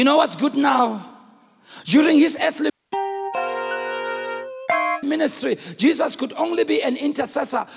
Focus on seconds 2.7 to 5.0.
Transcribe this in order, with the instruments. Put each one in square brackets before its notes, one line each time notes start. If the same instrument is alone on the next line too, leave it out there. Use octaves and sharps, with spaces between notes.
[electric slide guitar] G4 [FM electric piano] G5 A#5
[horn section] B2 G#4 A#4 [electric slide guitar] C5 [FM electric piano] F5 F#5
[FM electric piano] F#6
[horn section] D#4 G5 [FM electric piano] E5 E6 G#6 [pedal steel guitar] F5 C6 C#6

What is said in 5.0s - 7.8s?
ministry, Jesus could only be an intercessor